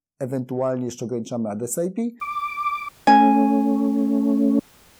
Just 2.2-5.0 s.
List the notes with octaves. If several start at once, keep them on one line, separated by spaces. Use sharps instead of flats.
D6
A3 C#4 G#5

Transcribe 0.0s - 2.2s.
ewentualnie jeszcze ograniczamy adres IP